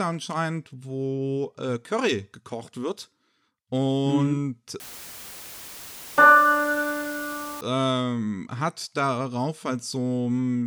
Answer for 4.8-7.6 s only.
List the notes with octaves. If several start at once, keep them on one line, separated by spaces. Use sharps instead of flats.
D4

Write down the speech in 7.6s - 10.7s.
ähm, hat darauf halt so